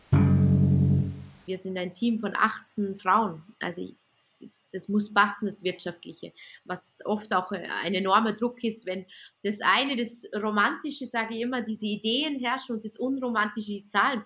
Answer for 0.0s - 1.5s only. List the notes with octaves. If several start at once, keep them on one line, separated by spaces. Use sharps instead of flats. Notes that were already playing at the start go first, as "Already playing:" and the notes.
F#2 C#3 G3 G#3